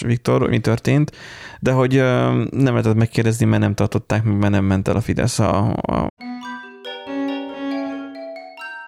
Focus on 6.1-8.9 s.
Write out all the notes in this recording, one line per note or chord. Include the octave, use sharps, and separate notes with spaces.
B3 F#5
B5 D6 G6
G4
B4 D5 G5 A#5
C#4 G4
B4 D5 G5 A#5
C#4 A#4
E5 G5
A#4
E5 G5
F#5
A#5 E6 G6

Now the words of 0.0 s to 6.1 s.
Viktor, mi történt, de hogy nem lehetett megkérdezni, mert nem tartották meg, mert nem ment el a Fidesz a, a,